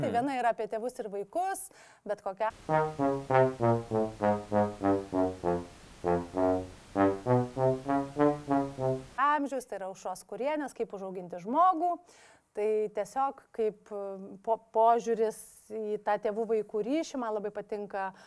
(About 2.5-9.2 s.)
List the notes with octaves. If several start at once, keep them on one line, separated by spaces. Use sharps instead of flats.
D#3
C#3
C3
A#2
A2
G#2
G#2
G2
F#2
F2
F2
F#2
G2
B2
C3
C#3
D3
C#3
C3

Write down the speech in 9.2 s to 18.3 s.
amžiaus, tai yra užšos kurienės, kaip užauginti žmogų. Tai tiesiog kaip po, požiūris į tą tėvų vaikų ryšį, man labai patinka